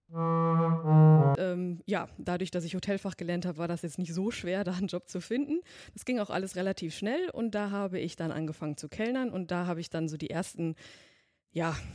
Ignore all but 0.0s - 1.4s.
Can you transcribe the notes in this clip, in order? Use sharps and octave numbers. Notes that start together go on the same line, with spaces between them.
E3
D#3
C#3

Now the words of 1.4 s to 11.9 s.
ähm, ja, dadurch, dass ich Hotelfach gelernt habe, war das jetzt nicht so schwer, da einen Job zu finden. Das ging auch alles relativ schnell und da habe ich dann angefangen zu kellnern und da habe ich dann so die ersten ja,